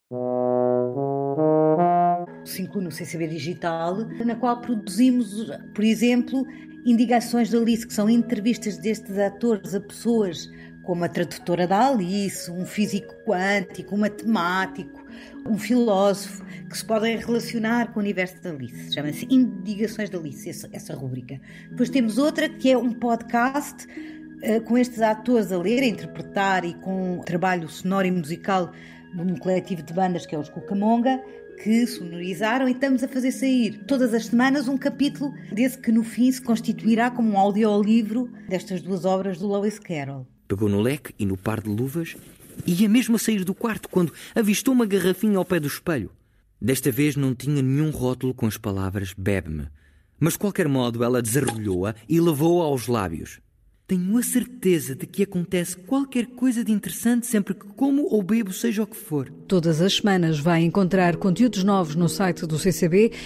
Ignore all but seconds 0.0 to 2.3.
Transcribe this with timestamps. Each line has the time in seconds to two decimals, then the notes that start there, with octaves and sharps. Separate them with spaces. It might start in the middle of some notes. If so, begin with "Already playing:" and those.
0.12 B2
0.95 C#3
1.36 D#3
1.77 F3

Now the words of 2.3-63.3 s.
se inclui no CCB Digital, na qual produzimos, por exemplo, indicações da Alice, que são entrevistas destes atores a pessoas como a tradutora da Alice, um físico quântico, um matemático, um filósofo, que se podem relacionar com o universo da Alice. Chama-se Indicações da Alice, essa, essa rubrica. Depois temos outra que é um podcast uh, com estes atores a ler, a interpretar e com trabalho sonoro e musical num coletivo de bandas que é os Cucamonga, que sonorizaram e estamos a fazer sair todas as semanas um capítulo desse que no fim se constituirá como um audiolivro destas duas obras do Lewis Carroll. Pegou no leque e no par de luvas e ia mesmo a sair do quarto quando avistou uma garrafinha ao pé do espelho. Desta vez não tinha nenhum rótulo com as palavras bebe-me, mas de qualquer modo ela desarrolhou-a e levou-a aos lábios. Tenho a certeza de que acontece qualquer coisa de interessante sempre que como ou bebo, seja o que for. Todas as semanas vai encontrar conteúdos novos no site do CCB.